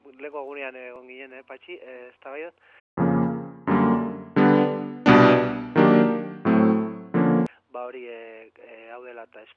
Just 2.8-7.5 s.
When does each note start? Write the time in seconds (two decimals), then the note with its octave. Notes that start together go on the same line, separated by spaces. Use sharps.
2.97 F2 C#3 F3 A#3
3.67 F#2 D3 G3 A#3
4.36 D3 G3 B3 D4
5.06 C2 B2 G3 B3 D4
5.76 D#3 F#3 A#3 D4 G4
6.45 A2 F#3 A3 C4
7.14 D3 F3 A#3 C#4